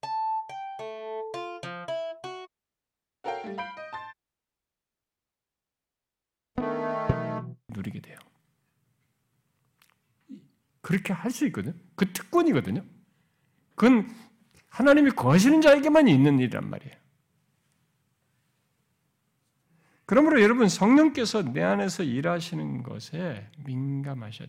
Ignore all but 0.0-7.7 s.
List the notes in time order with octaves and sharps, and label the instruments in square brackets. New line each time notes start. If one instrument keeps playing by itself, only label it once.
[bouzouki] A5
G5
A3
F4
F3
E4
F#4
[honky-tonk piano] F#4 A4 A#4 C#5 F5 G5
G3 A3
F5 B5 G6 D7
D#5
A5 C6 A6
[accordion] D#3 A3 [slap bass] B3 C#4 D4
[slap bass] B2 E3 F#3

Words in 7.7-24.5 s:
누리게 돼요. 그렇게 할수 있거든요. 그 특권이거든요. 그건 하나님이 거시는 자에게만 있는 일이란 말이에요. 그러므로 여러분 성령께서 내 안에서 일하시는 것에 민감하셔야